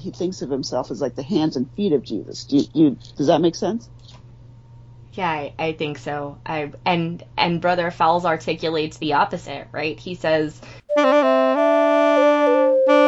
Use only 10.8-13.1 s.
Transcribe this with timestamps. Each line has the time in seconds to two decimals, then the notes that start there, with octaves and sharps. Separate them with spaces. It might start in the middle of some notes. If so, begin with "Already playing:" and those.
10.90 D5
10.97 D4
11.04 C4
11.12 D4
11.23 C4 E5
11.56 D4 E5
12.17 C5
12.22 D5
12.47 B4
12.54 C5
12.88 D4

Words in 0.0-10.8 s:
he thinks of himself as like the hands and feet of Jesus. Do you, you does that make sense? Yeah, I, I think so. I and and Brother Fowles articulates the opposite, right? He says